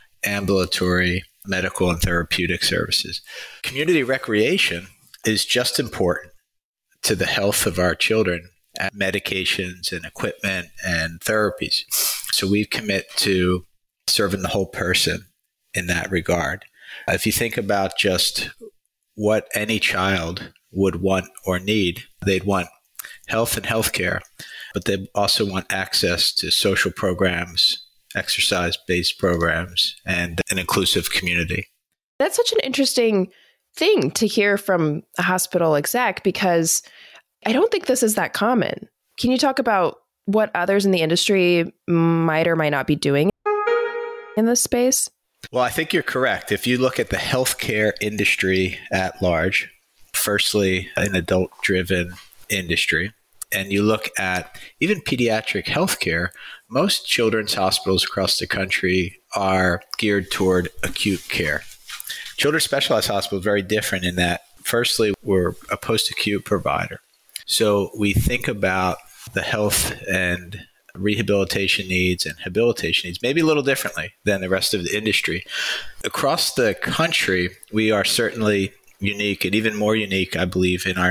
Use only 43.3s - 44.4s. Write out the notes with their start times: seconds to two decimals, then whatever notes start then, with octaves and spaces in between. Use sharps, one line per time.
43.46 G#4
43.67 A#4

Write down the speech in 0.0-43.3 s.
ambulatory medical and therapeutic services. Community recreation is just important to the health of our children at medications and equipment and therapies. So we commit to serving the whole person in that regard. If you think about just what any child would want or need, they'd want health and healthcare, but they also want access to social programs, exercise based programs, and an inclusive community. That's such an interesting thing to hear from a hospital exec because I don't think this is that common. Can you talk about what others in the industry might or might not be doing